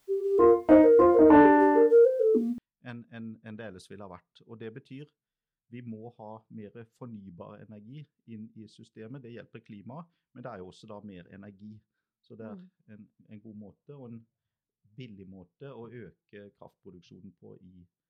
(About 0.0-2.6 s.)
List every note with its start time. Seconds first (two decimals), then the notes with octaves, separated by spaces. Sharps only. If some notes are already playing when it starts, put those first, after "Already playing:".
0.08 G4
0.24 G4
0.38 F4 A#4
0.69 D#4 C5
0.84 A#4
0.99 F4 C5
1.14 D#4 A#4
1.29 D4 A4
1.44 G4
1.60 G4
1.75 A#4
1.90 A#4
2.05 C5
2.20 A4
2.35 A#3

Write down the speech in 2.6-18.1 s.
enn en, en det ellers ville ha vært. Og Det betyr vi må ha mer fornybar energi inn i systemet. Det hjelper klimaet, men det er jo også da mer energi. Så det er mm. en, en god måte og en billig måte å øke kraftproduksjonen på i